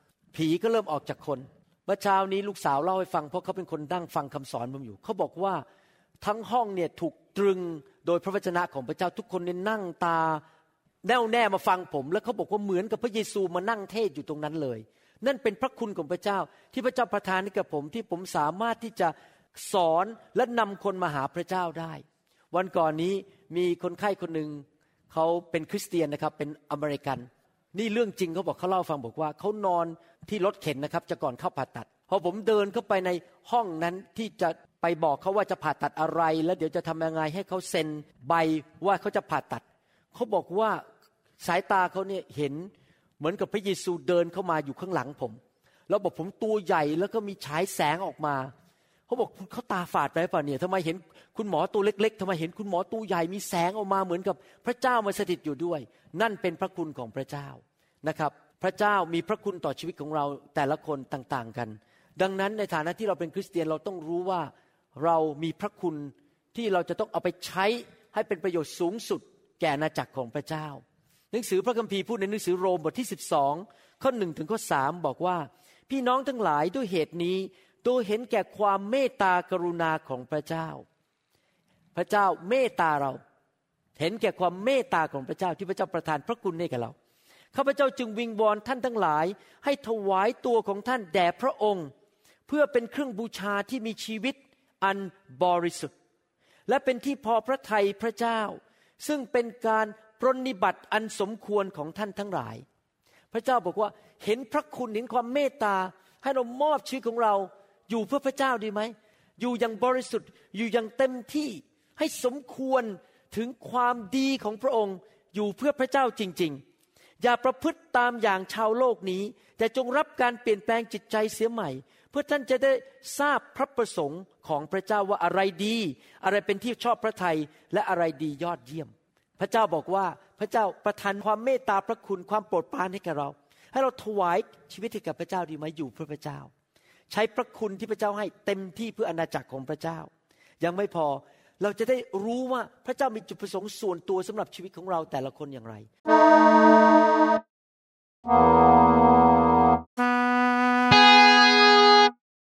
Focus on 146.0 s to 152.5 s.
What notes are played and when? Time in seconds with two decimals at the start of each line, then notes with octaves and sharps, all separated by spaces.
146.07 A3 D#4
148.26 E2 A#3 B3
149.97 B3
150.92 G#4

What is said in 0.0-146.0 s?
ผีก็เริ่มออกจากคนเมื่อเช้านี้ลูกสาวเล่าให้ฟังเพราะเขาเป็นคนนั่งฟังคำสอนผมอยู่เขาบอกว่าทั้งห้องเนี่ยถูกตรึงโดยพระวจนะของพระเจ้าทุกคนเนี่ยนั่งตาแน่วแน่มาฟังผม แล้วเขาบอกว่าเหมือนกับพระเยซูมานั่งเทศอยู่ตรงนั้นเลยนั่นเป็นพระคุณของพระเจ้าที่พระเจ้าประทานให้กับผมที่ผมสามารถที่จะสอนและนำคนมาหาพระเจ้าได้วันก่อนนี้มีคนไข้คนหนึ่งเขาเป็นคริสเตียนนะครับเป็นอเมริกันนี่เรื่องจริงเขาบอกเขาเล่าฟังบอกว่าเขานอนที่รถเข็นนะครับ จะก่อนเข้าผ่าตัด พอผมเดินเข้าไปในห้องนั้นที่จะไปบอกเขาว่าจะผ่าตัดอะไร แล้วเดี๋ยวจะทำยังไงให้เขาเซ็นใบว่าเขาจะผ่าตัดเขาบอกว่าสายตาเขาเนี่ยเห็นเหมือนกับพระเยซูเดินเข้ามาอยู่ข้างหลังผมแล้วบอกผมตัวใหญ่แล้วก็มีฉายแสงออกมาเขาบอกเขาตาฝาดไปเปล่าเนี่ยทำไมเห็นคุณหมอตัวเล็ก ๆทำไมเห็นคุณหมอตัวใหญ่มีแสงออกมาเหมือนกับพระเจ้ามาสถิตอยู่ด้วยนั่นเป็นพระคุณของพระเจ้านะครับพระเจ้ามีพระคุณต่อชีวิตของเราแต่ละคนต่างๆกันดังนั้นในฐานะที่เราเป็นคริสเตียนเราต้องรู้ว่าเรามีพระคุณที่เราจะต้องเอาไปใช้ให้เป็นประโยชน์สูงสุดแก่นาจักรของพระเจ้าหนังสือพระคัมภีร์พูดในหนังสือโรมบทที่ 12 ข้อหนึ่งถึงข้อสามบอกว่า พี่น้องทั้งหลายด้วยเหตุนี้ตัวเห็นแก่ความเมตตากรุณาของพระเจ้าพระเจ้าเมตตาเราเห็นแก่ความเมตตาของพระเจ้าที่พระเจ้าประทานพระคุณให้แก่เราข้าพเจ้าจึงวิงวอนท่านทั้งหลายให้ถวายตัวของท่านแด่พระองค์เพื่อเป็นเครื่องบูชาที่มีชีวิตอันบริสุทธิ์และเป็นที่พอพระทัยพระเจ้าซึ่งเป็นการปรนิบัติอันสมควรของท่านทั้งหลายพระเจ้าบอกว่าเห็นพระคุณเห็นความเมตตาให้เรามอบชีวิตของเราอยู่เพื่อพระเจ้าดีไหมอยู่อย่างบริสุทธิ์ อยู่อย่างเต็มที่ให้สมควรถึงความดีของพระองค์อยู่เพื่อพระเจ้าจริง ๆ อย่าประพฤติตามอย่างชาวโลกนี้แต่จงรับการเปลี่ยนแปลงจิตใจเสียใหม่เพื่อท่านจะได้ทราบพระประสงค์ของพระเจ้าว่าอะไรดีอะไรเป็นที่ชอบพระทัยและอะไรดียอดเยี่ยมพระเจ้าบอกว่าพระเจ้าประทานความเมตตาพระคุณความโปรดปรานให้แก่เราให้เราถวายชีวิตให้กับพระเจ้าดีไหมอยู่เพื่อพระเจ้าใช้พระคุณที่พระเจ้าให้เต็มที่เพื่ออนาจักรของพระเจ้ายังไม่พอเราจะได้รู้ว่าพระเจ้ามีจุดประสงค์ส่วนตัวสำหรับชีวิตของเราแต่ละคนอย่างไร